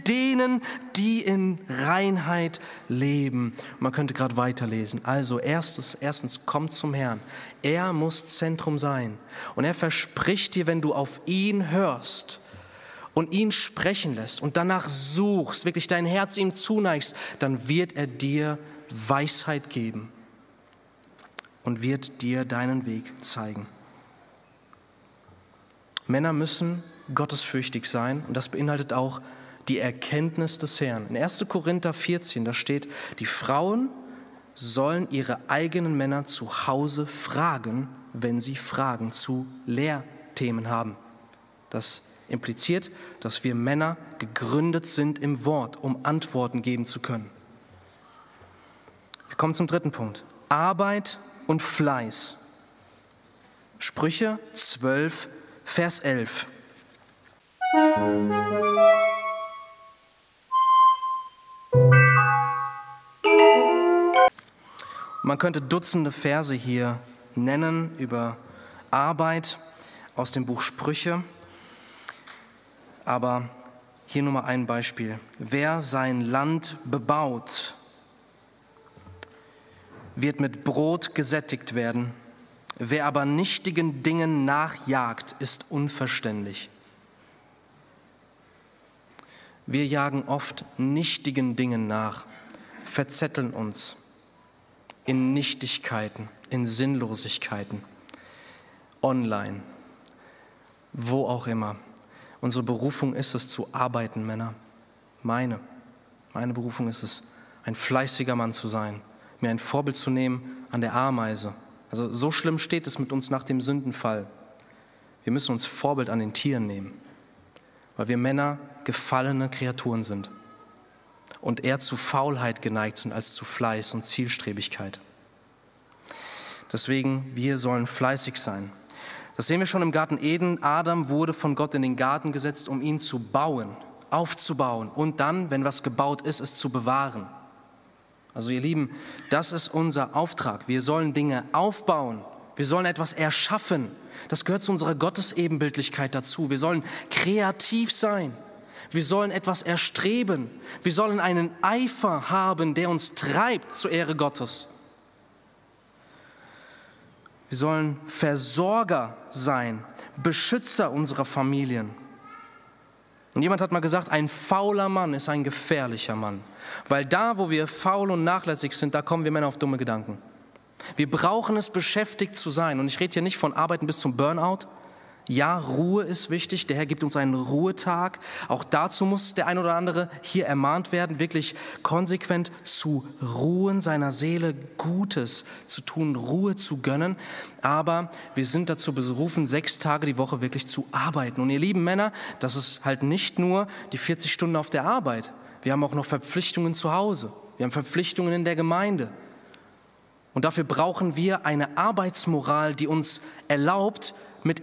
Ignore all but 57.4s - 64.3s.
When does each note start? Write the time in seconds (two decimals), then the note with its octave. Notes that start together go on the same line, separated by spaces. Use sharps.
57.61 F#5
57.73 D#4
57.96 G#2
58.29 G#4
58.50 G#3
58.62 D6
58.76 E5
58.93 C#6
60.51 C6
61.72 C3 B4
61.91 D6 F#6 G6 B6 C#7 E7
62.15 G#5 C#6 D#6
63.24 E4 G#4 A5 D7
63.39 G#4 E5 A5 A#5
63.54 B3
63.66 F4
64.14 C5 F#5 C6 F#6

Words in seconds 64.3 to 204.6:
Man könnte Dutzende Verse hier nennen über Arbeit aus dem Buch Sprüche. Aber hier nur mal ein Beispiel. Wer sein Land bebaut, wird mit Brot gesättigt werden. Wer aber nichtigen Dingen nachjagt, ist unverständlich. Wir jagen oft nichtigen Dingen nach, verzetteln uns in Nichtigkeiten, in Sinnlosigkeiten, online, wo auch immer. Unsere Berufung ist es zu arbeiten, Männer. Meine, meine Berufung ist es, ein fleißiger Mann zu sein, mir ein Vorbild zu nehmen an der Ameise. Also so schlimm steht es mit uns nach dem Sündenfall. Wir müssen uns Vorbild an den Tieren nehmen, weil wir Männer gefallene Kreaturen sind und eher zu Faulheit geneigt sind als zu Fleiß und Zielstrebigkeit. Deswegen, wir sollen fleißig sein. Das sehen wir schon im Garten Eden. Adam wurde von Gott in den Garten gesetzt, um ihn zu bauen, aufzubauen und dann, wenn was gebaut ist, es zu bewahren. Also ihr Lieben, das ist unser Auftrag. Wir sollen Dinge aufbauen. Wir sollen etwas erschaffen. Das gehört zu unserer Gottesebenbildlichkeit dazu. Wir sollen kreativ sein. Wir sollen etwas erstreben. Wir sollen einen Eifer haben, der uns treibt zur Ehre Gottes. Wir sollen Versorger sein, Beschützer unserer Familien. Und jemand hat mal gesagt, ein fauler Mann ist ein gefährlicher Mann. Weil da, wo wir faul und nachlässig sind, da kommen wir Männer auf dumme Gedanken. Wir brauchen es, beschäftigt zu sein. Und ich rede hier nicht von Arbeiten bis zum Burnout, ja, Ruhe ist wichtig. Der Herr gibt uns einen Ruhetag. Auch dazu muss der ein oder andere hier ermahnt werden, wirklich konsequent zu ruhen, seiner Seele Gutes zu tun, Ruhe zu gönnen. Aber wir sind dazu berufen, sechs Tage die Woche wirklich zu arbeiten. Und ihr lieben Männer, das ist halt nicht nur die 40 Stunden auf der Arbeit. Wir haben auch noch Verpflichtungen zu Hause. Wir haben Verpflichtungen in der Gemeinde. Und dafür brauchen wir eine Arbeitsmoral, die uns erlaubt, mit